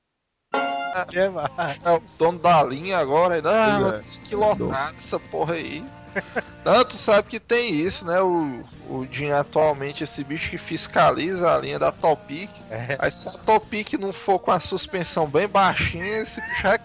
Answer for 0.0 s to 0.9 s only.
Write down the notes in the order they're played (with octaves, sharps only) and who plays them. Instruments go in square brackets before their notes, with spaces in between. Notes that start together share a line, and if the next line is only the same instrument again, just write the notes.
[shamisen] C#4 [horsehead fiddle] F5